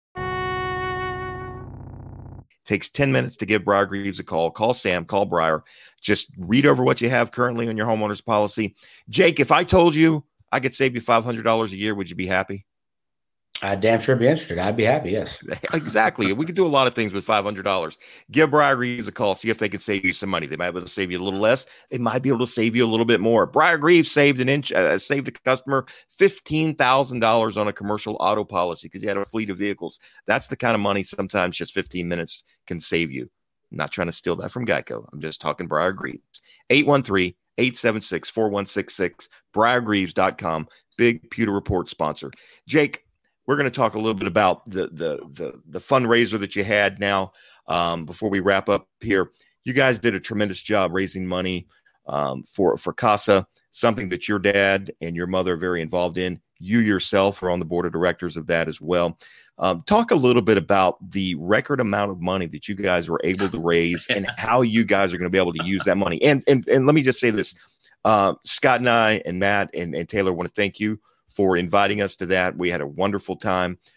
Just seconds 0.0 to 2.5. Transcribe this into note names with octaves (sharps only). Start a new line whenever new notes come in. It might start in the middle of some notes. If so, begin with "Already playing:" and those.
F#1 B1 F#4